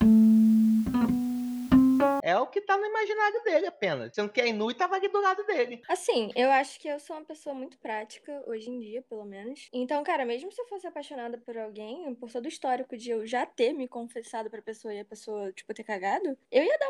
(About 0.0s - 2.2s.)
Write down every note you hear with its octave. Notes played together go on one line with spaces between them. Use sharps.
A3
C4
B3
A#3
B3
C4
C#4